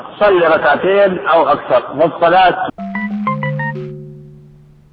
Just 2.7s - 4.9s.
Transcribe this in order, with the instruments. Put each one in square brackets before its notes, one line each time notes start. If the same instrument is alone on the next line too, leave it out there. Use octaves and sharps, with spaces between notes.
[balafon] G3
[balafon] G#3 [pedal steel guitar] B5
[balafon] G#3
[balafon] D3 [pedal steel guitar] C6
[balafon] D3 [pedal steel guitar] B5
[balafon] A3 [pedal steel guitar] A#5
[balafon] F#4